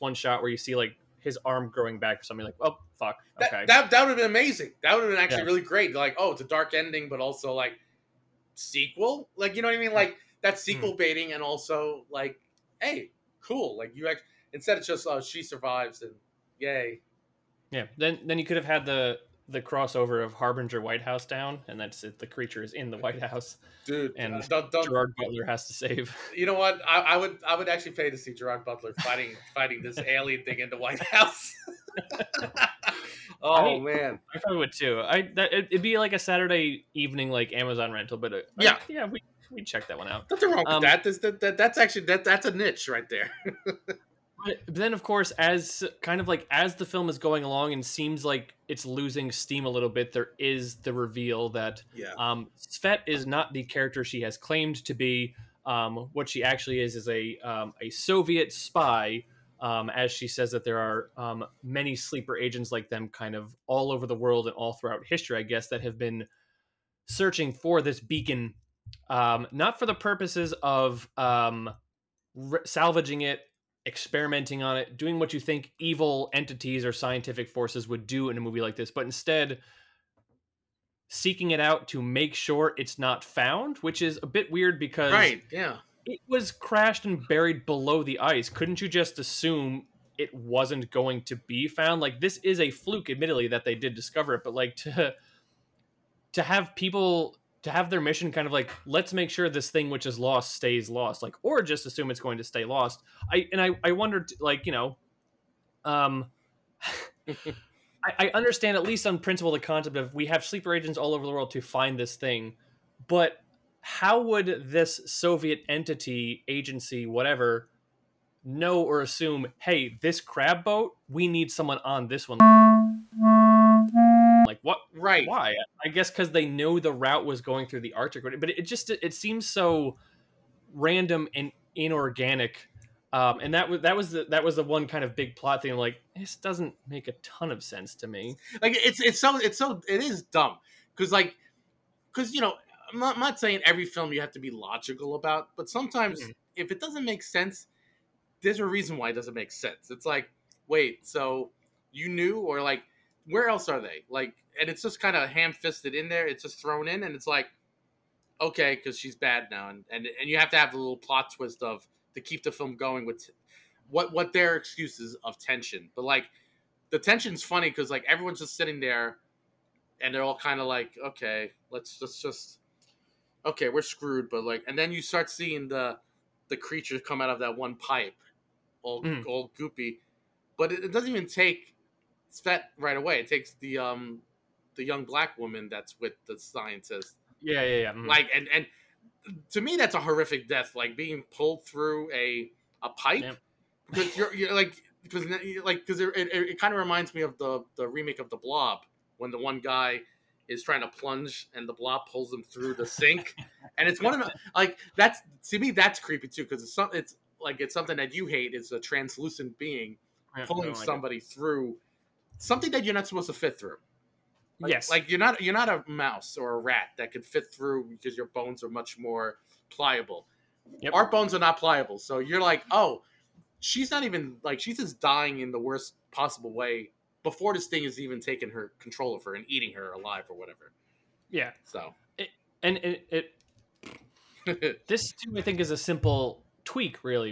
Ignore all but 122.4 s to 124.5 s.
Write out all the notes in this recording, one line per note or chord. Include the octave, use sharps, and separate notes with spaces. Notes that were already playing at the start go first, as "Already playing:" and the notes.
Already playing: A3
A3
A#3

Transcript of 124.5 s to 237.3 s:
Like, what? Right. Why? I guess because they know the route was going through the Arctic, but it just it seems so random and inorganic. Um, and that was that was the that was the one kind of big plot thing. Like this doesn't make a ton of sense to me. Like it's it's so it's so it is dumb because like because you know I'm not, I'm not saying every film you have to be logical about, but sometimes Mhm. if it doesn't make sense, there's a reason why it doesn't make sense. It's like wait, so you knew or like where else are they? Like and it's just kind of ham fisted in there. It's just thrown in and it's like okay because she's bad now and, and and you have to have the little plot twist of to keep the film going with what what their excuses of tension but like the tension's funny because like everyone's just sitting there and they're all kind of like okay let's let's just okay we're screwed but like and then you start seeing the the creatures come out of that one pipe all Mhm. all goopy but it, it doesn't even take Svet right away it takes the um the young black woman that's with the scientist Yeah, yeah, yeah. mhm. like and and to me that's a horrific death like being pulled through a a pipe Yep. because you're, you're like because like because it, it, it kind of reminds me of the the remake of the blob when the one guy is trying to plunge and the blob pulls him through the sink and it's one of the like that's to me that's creepy too because it's something it's like it's something that you hate is a translucent being Yeah, pulling no, somebody through something that you're not supposed to fit through like, yes, like you're not you're not a mouse or a rat that could fit through because your bones are much more pliable. Yep. Our bones are not pliable, so you're like, oh, she's not even like she's just dying in the worst possible way before this thing is even taking her control of her and eating her alive or whatever. yeah, So it, and it, it this too, I think, is a simple tweak, really.